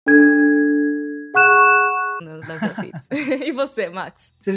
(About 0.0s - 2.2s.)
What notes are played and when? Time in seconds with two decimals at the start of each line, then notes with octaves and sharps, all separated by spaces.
0.06 D4 A4 G#6
1.34 G#4 F#5 C#6 F#6 E7